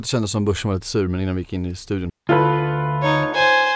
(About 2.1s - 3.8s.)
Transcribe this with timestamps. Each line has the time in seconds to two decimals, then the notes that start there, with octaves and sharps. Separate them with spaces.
2.29 D2 F4 A4 B4
3.02 D#4 C#5
3.34 C5 G#5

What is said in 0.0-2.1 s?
att det kändes som börsen var lite sur men innan vi gick in i studion